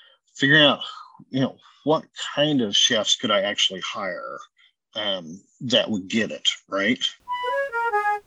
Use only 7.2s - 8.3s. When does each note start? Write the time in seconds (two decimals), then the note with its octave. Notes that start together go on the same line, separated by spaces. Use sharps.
7.29 B5
7.44 B4
7.50 C#5
7.71 A#4
7.92 G#4